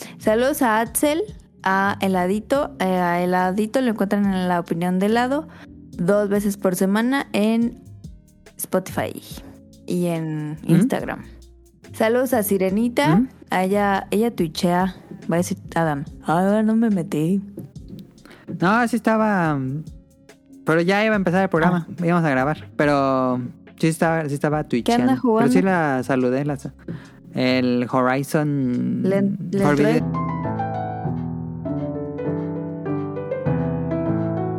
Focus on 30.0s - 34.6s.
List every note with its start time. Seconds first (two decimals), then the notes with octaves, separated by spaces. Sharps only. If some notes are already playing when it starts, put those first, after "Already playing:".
Already playing: E2 C3 E3
30.14 C6
30.29 B5
30.43 A2 E3 A5
30.59 G5
30.74 F#5
31.04 E2 B2
31.65 F#2 E5
31.69 D3
31.80 D5
31.94 A4
32.18 B4
32.24 G2 E3 A4
32.56 B4
32.86 G2 D3 G4
33.16 B4
33.31 C5
33.46 E2 C3 E3 B4
33.91 E4
34.05 A2 E3 E4
34.37 F#4